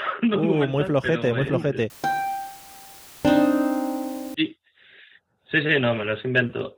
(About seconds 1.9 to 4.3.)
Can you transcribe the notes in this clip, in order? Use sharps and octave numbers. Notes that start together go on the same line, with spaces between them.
G5
C4 D4 D#4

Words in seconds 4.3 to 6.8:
Sí. sí, sí, no, me los invento.